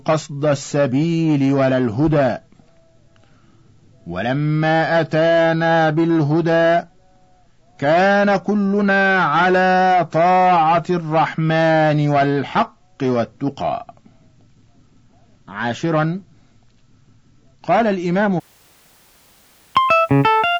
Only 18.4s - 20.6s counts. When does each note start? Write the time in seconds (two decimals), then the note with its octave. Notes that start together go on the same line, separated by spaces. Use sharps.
19.77 C6
19.90 E5
20.11 C#3
20.25 A4
20.44 F5